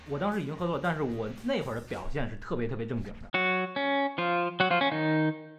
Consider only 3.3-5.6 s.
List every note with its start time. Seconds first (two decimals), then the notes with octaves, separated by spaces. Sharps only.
3.34 F#3 F#4
3.76 C#4
4.18 F3 F4
4.60 F#3 F#4
4.71 F3 F4
4.81 C#4
4.92 D#3 D#4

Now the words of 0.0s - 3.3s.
我当时已经喝多了，但是我那会儿的表现是特别特别正经的。